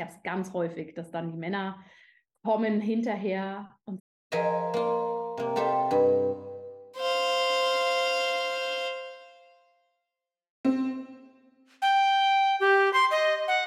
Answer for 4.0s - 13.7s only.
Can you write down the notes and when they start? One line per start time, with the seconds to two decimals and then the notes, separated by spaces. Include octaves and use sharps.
4.32 F3 G#4 A#4 D#5 E5
4.74 A#3 F4
5.37 C3 A#3
5.56 F4 G4 A4 C5 E5
5.91 G2
6.97 C5 F5
10.65 C4
11.82 G5
12.60 G4
12.94 C6
13.11 D#5
13.48 F#5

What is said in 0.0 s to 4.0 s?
habe es ganz häufig, dass dann die Männer kommen hinterher und